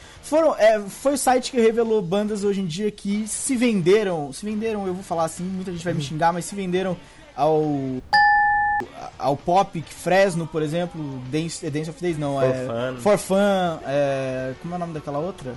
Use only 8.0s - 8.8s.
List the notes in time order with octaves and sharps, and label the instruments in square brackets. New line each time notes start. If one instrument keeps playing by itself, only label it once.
[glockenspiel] G#5 A6